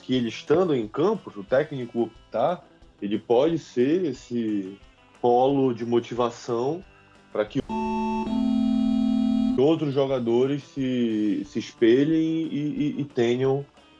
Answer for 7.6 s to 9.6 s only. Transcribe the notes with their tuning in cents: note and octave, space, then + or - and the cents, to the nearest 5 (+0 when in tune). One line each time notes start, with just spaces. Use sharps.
A3 +0 F#4 +0 A5 +10
A3 +0 C4 -15